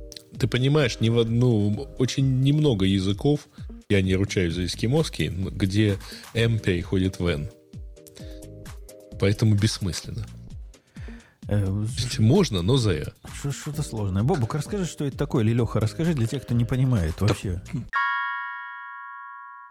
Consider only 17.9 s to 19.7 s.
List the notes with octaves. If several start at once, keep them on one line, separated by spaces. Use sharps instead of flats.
B5 C#6 F6 G#6 A#6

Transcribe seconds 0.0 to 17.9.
Ты понимаешь, ни в одну, очень немного языков, я не ручаюсь за эскимосский, где M переходит в N. Поэтому бессмысленно. Э, Можно, но зря. Что- Что-то сложное. Бобук, расскажи, что это такое, или Леха, расскажи для тех, кто не понимает вообще.